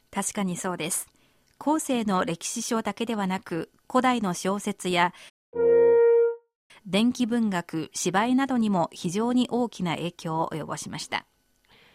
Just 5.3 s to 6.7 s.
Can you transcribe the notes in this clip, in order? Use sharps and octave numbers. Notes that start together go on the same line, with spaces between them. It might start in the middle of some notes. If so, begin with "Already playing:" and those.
F2 F3 A#4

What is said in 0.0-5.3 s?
確かにそうです。後世の歴史書だけではなく、古代の小説や